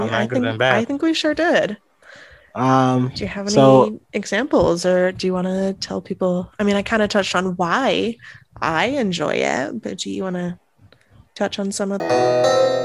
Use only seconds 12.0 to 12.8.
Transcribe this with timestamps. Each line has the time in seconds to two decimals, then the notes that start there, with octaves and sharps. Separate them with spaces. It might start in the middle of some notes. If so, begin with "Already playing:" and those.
Already playing: E2 D#5
12.10 B2
12.44 C4